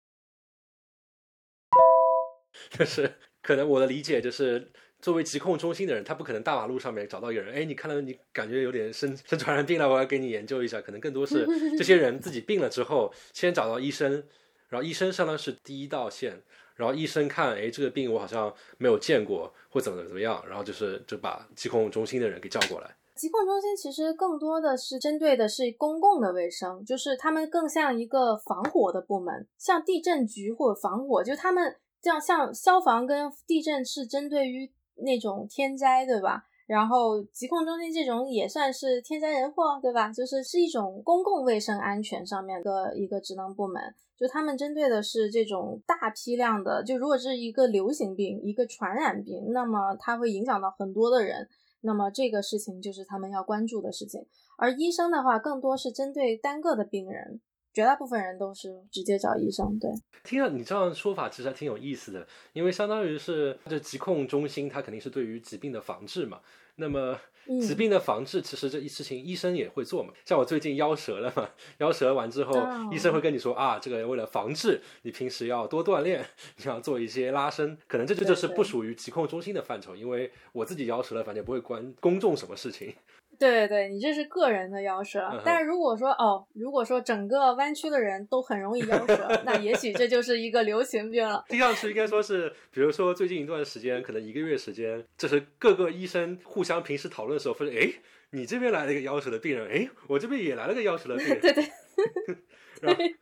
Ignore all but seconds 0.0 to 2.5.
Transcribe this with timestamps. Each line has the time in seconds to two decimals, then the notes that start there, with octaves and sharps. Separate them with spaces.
1.73 B5
1.76 C5
1.79 E5